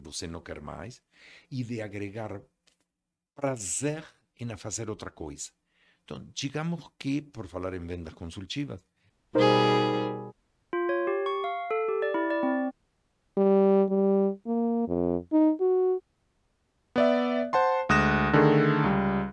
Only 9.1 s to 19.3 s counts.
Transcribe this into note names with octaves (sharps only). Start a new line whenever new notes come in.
B2 G3 D#4 G#4 A#4 C5
F4
C#5
G4
C#6
F5
A4
G4
D5
E4
D5
C4
G3
G3
A#3
F2
D#4
F#4
B3 D5 E5
C5 F#5 A5 C6
D2 G#3 D#6 F#6 A#6 E7
D3 D#3 A3 G#4 A4
C#2 G3